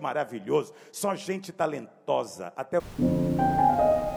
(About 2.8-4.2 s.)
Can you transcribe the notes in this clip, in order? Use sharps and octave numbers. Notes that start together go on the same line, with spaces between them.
F2 D3
G5
G#5
F5
D#5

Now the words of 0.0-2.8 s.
maravilhoso, só gente talentosa. Até